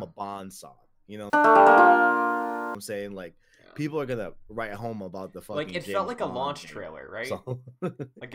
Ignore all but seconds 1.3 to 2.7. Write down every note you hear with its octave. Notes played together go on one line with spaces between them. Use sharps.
D4
A3
G3
A#3
F4